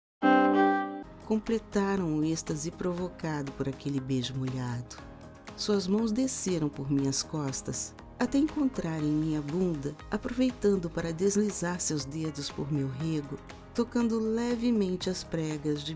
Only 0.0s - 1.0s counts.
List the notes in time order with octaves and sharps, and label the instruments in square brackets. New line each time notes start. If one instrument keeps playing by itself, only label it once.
[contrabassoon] G2 [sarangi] C4
[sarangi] G4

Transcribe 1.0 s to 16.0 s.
completaram o êxtase provocado por aquele beijo molhado. Suas mãos desceram por minhas costas até encontrarem minha bunda, aproveitando para deslizar seus dedos por meu rego, tocando levemente as pregas de